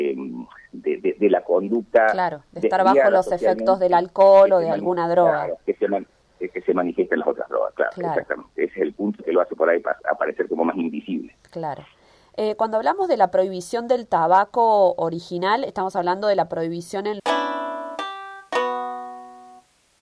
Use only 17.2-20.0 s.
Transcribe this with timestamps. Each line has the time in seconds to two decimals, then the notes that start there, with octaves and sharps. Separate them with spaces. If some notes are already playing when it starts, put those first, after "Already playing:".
17.26 B3 C#4 D4 E4
17.99 G4
18.52 B3 F#4